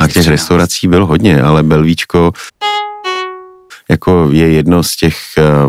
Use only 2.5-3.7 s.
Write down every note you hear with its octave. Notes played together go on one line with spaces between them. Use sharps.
G#4
F#4